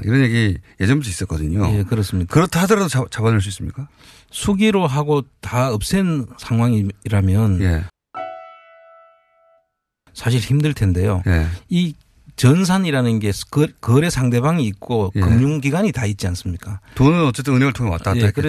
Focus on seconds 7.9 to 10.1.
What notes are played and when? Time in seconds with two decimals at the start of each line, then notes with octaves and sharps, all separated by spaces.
8.15 E5 F#5 E6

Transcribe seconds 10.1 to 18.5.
사실 힘들 텐데요. 예. 이 전산이라는 게 거- 거래 상대방이 있고 예. 금융기관이 다 있지 않습니까? 돈은 어쨌든 은행을 통해 왔다 갔다 예, 했겠죠.